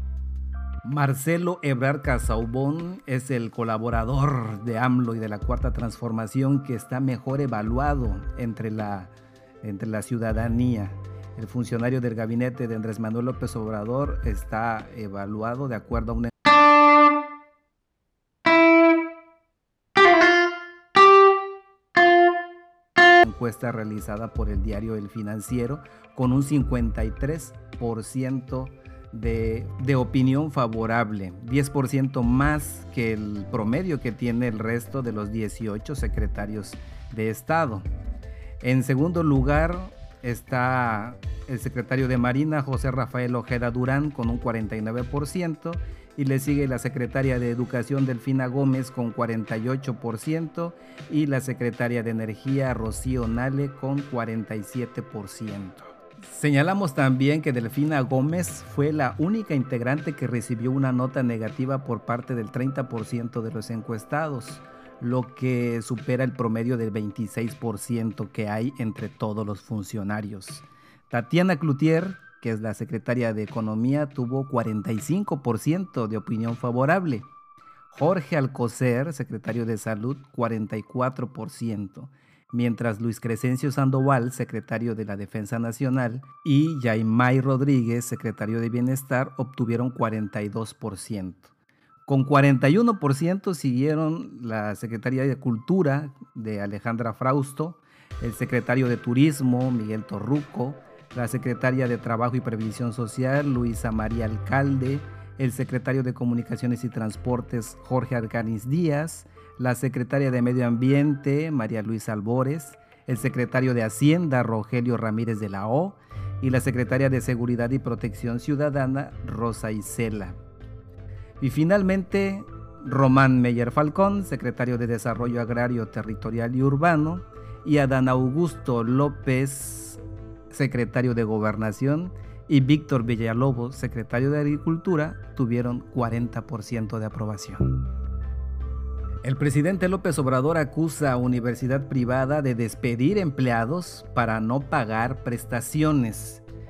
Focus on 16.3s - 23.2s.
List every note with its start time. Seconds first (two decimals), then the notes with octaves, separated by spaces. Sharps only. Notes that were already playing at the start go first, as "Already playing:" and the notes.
16.46 D4
18.46 E4
19.97 G4
20.05 F4
20.13 E4
20.21 F4
20.96 G4
21.97 F4
22.98 F4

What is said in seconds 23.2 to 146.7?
encuesta realizada por el diario El Financiero con un 53% de, de, opinión favorable, 10% más que el promedio que tiene el resto de los 18 secretarios de Estado. En segundo lugar está el secretario de Marina, José Rafael Ojeda Durán, con un 49% y le sigue la secretaria de Educación Delfina Gómez con 48% y la secretaria de Energía Rocío Nale con 47%. Señalamos también que Delfina Gómez fue la única integrante que recibió una nota negativa por parte del 30% de los encuestados, lo que supera el promedio del 26% que hay entre todos los funcionarios. Tatiana Cloutier que es la secretaria de Economía, tuvo 45% de opinión favorable. Jorge Alcocer, secretario de Salud, 44%, mientras Luis Crescencio Sandoval, secretario de la Defensa Nacional, y Jaimay Rodríguez, secretario de Bienestar, obtuvieron 42%. Con 41% siguieron la Secretaría de Cultura de Alejandra Frausto, el secretario de Turismo Miguel Torruco, la secretaria de Trabajo y Previsión Social, Luisa María Alcalde, el secretario de Comunicaciones y Transportes, Jorge Arcanis Díaz, la secretaria de Medio Ambiente, María Luisa Albores, el secretario de Hacienda, Rogelio Ramírez de la O, y la secretaria de Seguridad y Protección Ciudadana, Rosa Isela. Y finalmente, Román Meyer Falcón, secretario de Desarrollo Agrario, Territorial y Urbano, y Adán Augusto López secretario de Gobernación, y Víctor Villalobos, secretario de Agricultura, tuvieron 40% de aprobación. El presidente López Obrador acusa a universidad privada de despedir empleados para no pagar prestaciones.